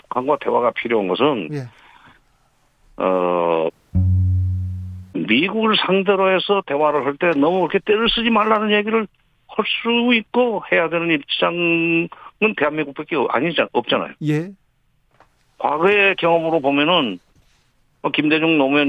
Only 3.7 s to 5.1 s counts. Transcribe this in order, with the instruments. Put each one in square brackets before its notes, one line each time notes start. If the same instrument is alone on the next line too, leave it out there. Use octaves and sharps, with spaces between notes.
[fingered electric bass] F#2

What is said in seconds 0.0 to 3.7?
북한과 대화가 필요한 것은 예. 어